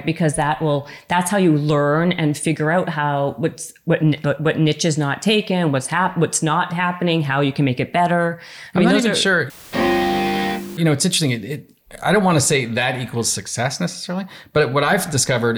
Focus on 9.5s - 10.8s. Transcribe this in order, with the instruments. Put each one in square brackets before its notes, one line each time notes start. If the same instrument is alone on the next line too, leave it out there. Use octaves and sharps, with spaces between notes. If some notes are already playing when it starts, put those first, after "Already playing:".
[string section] G1 [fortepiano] F3 C4 C#5 [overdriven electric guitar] A#3 G4